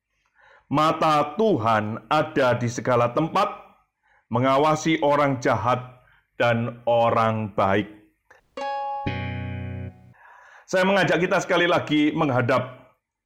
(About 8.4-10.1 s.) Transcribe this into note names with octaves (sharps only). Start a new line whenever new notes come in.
C#5 G#5
F#2 B2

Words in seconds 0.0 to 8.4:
Mata Tuhan ada di segala tempat, mengawasi orang jahat dan orang baik.